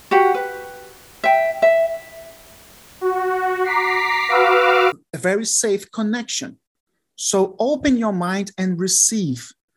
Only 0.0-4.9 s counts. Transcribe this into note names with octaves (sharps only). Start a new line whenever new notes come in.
F#4 G4 F#5
B4
E5 G5
E5
F#4
A#5 D6 B6 C7
F#4 B4 F5 D6 E6 F6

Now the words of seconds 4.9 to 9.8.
a very safe connection. So open your mind and receive